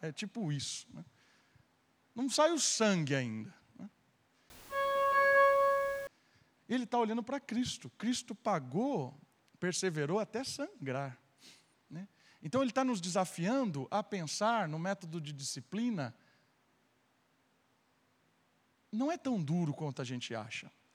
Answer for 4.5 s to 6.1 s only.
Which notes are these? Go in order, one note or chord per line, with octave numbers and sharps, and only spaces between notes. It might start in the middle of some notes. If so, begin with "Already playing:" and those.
C#5
C#5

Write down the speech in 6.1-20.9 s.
Ele está olhando para Cristo. Cristo pagou, perseverou até sangrar. Né? Então ele está nos desafiando a pensar no método de disciplina não é tão duro quanto a gente acha.